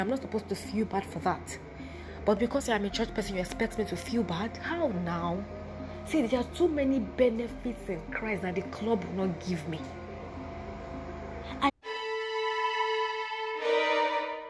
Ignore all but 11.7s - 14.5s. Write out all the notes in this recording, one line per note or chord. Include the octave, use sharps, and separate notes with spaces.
A4 B5
D#4 A#4 B4 D5